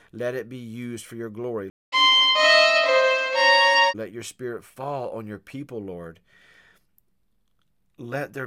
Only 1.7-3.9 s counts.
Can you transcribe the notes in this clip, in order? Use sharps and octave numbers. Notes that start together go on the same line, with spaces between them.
C6
D#5 E5
C5
C#5 A#5